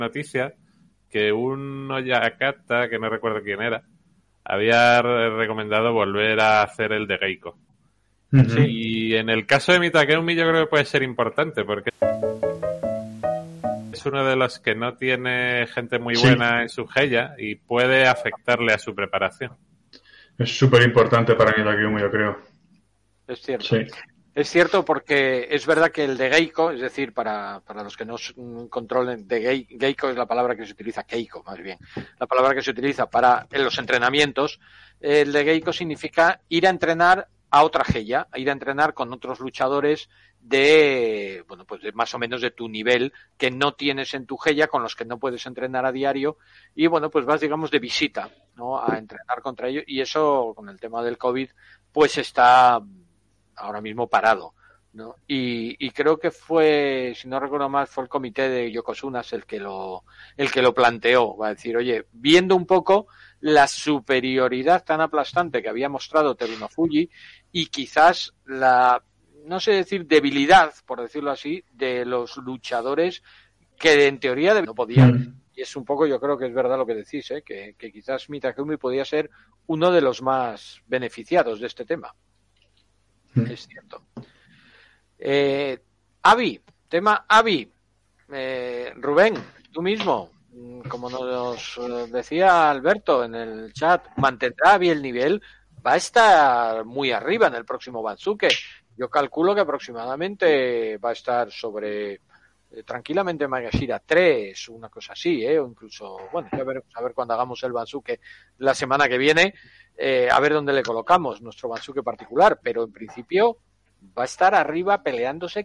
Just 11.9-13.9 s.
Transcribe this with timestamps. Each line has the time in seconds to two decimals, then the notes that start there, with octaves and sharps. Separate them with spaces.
12.02 A2 C#5 E5
12.22 A4 C#5
12.42 E3 A4 C#5
12.62 C5 D#5
12.83 A2 C#5 E5
13.23 E3 D#5 F#5
13.64 A2 D#5 F#5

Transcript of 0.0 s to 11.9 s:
noticia que un Oyakata, que no recuerdo quién era, había re- recomendado volver a hacer el de Y en el caso de Mitakeumi yo creo que puede ser importante porque